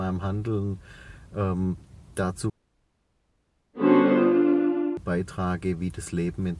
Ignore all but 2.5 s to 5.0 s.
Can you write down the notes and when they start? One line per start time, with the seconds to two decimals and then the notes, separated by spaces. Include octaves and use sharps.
3.79 D3 G3 B3 C#4 F#4 C5
4.11 D4 F4